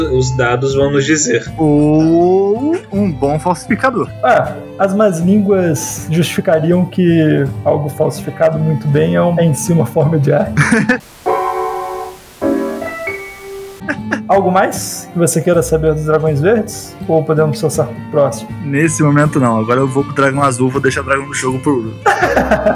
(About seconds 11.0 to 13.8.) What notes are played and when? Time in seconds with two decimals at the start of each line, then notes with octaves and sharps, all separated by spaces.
11.26 F#4 A4 C#5 G5 B5 C6
12.41 G3 A#3 C#4 D#4 E4
12.81 E5 B6
13.07 G4 C#7